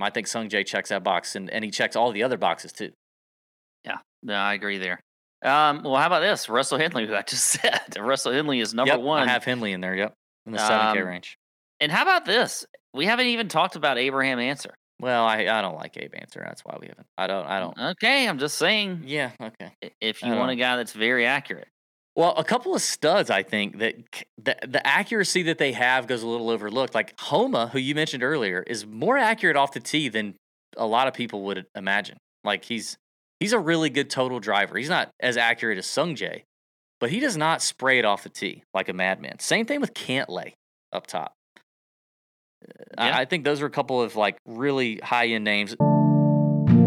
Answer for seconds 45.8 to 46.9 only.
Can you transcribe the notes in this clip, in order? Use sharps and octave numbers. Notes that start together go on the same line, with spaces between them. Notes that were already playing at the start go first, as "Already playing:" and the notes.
Already playing: D3 F3 A3 D4
A#2 F3 A#3